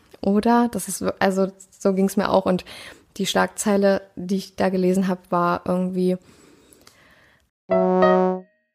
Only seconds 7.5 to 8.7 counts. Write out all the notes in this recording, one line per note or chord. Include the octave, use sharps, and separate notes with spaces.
F#3 E5
D#5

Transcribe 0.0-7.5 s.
Oder? Das ist, also, so ging es mir auch. Und die Schlagzeile, die ich da gelesen habe, war irgendwie,